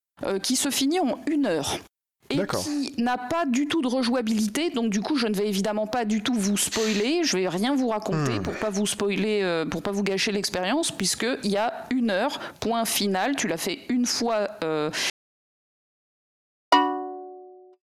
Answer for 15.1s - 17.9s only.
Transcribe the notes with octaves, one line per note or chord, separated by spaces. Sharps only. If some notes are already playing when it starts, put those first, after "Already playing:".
D4 F#4 B5